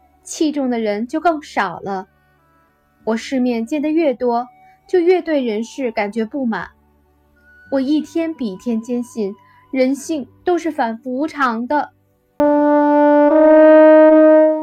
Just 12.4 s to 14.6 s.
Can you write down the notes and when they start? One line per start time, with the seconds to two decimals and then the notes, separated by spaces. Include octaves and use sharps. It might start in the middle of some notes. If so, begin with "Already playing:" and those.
Already playing: D4
13.31 D#4
14.11 D#4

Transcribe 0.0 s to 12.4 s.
器重的人就更少了。我世面见得越多。就越对人事感觉不满。我一天比一天坚信，人性都是反复无常的，